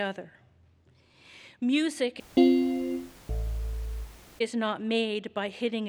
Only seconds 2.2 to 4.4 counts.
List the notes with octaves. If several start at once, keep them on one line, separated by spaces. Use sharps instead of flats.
C4 F4
A1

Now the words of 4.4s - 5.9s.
is not made by hitting